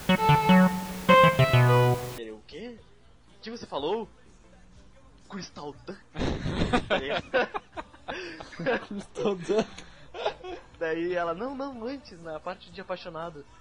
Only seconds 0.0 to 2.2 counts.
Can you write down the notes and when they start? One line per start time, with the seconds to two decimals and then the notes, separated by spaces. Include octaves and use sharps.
0.09 F#3
0.19 A4
0.29 D3
0.49 F#3
1.09 F#3 C5
1.23 E3
1.39 C3 E5
1.53 B2
1.69 B4